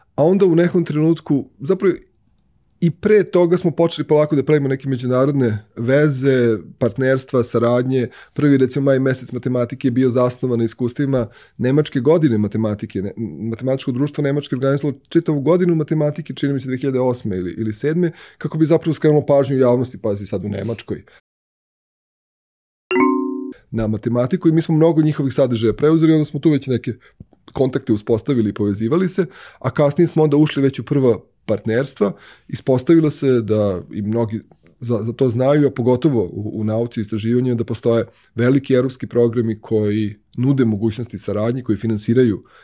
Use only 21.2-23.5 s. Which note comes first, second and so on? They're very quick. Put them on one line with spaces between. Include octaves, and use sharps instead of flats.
F#4 C4 D4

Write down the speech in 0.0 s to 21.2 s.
a onda u nekom trenutku, zapravo I pre toga smo počeli polako da pravimo neke međunarodne veze, partnerstva, saradnje. Prvi, recimo, maj mesec matematike je bio zasnovan na iskustvima Nemačke godine matematike. Ne, matematičko društvo Nemačke organizovalo čitavu godinu matematike, čini mi se 2008. ili, ili 7. kako bi zapravo skrenulo pažnju javnosti, pazi sad u Nemačkoj,